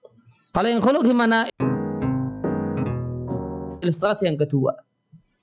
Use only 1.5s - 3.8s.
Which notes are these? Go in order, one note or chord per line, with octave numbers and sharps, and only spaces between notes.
F#2 C3 D#3 G#3 B3
G#1 C3
F#2 D#3 G#3 B3
C3
E1 B2
D#2 C#3 F#3 A#3